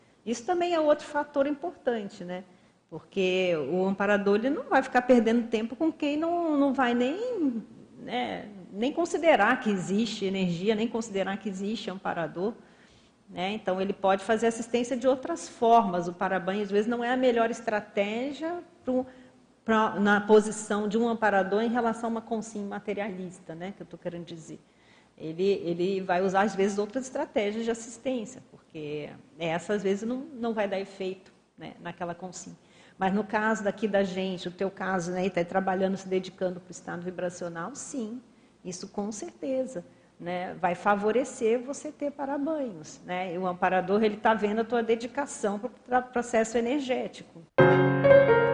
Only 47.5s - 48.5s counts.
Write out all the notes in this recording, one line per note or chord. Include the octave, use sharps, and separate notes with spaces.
C#3 F#3 C5
C#5
C5
A#4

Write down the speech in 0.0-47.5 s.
Isso também é outro fator importante, né? Porque o amparador ele não vai ficar perdendo tempo com quem não, não vai nem, né, nem considerar que existe energia, nem considerar que existe amparador. Né? Então, ele pode fazer assistência de outras formas. O parabanho, às vezes, não é a melhor estratégia pro, pra, na posição de um amparador em relação a uma consigne materialista, né? que eu estou querendo dizer. Ele, ele vai usar, às vezes, outras estratégias de assistência, porque essa, às vezes, não, não vai dar efeito né, naquela consigne. Mas no caso daqui da gente, o teu caso, né, está trabalhando, se dedicando para o estado vibracional, sim, isso com certeza. Né, vai favorecer você ter parabanhos. Né? E o amparador ele está vendo a tua dedicação para o processo energético.